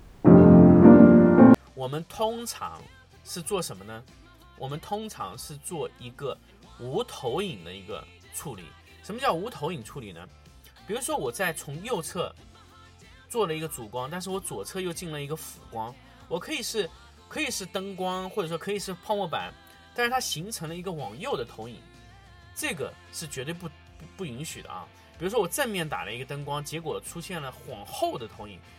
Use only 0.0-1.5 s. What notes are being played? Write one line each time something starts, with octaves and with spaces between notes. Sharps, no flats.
G1 F2 C3 F3 A3
G2 F3 A#3 D4
A#2 A3 C4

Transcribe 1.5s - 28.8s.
我们通常是做什么呢？我们通常是做一个无投影的一个处理。什么叫无投影处理呢？比如说我在从右侧做了一个主光，但是我左侧又进了一个辅光，我可以是可以是灯光，或者说可以是泡沫板，但是它形成了一个往右的投影，这个是绝对不不不允许的啊。比如说我正面打了一个灯光，结果出现了往后的投影，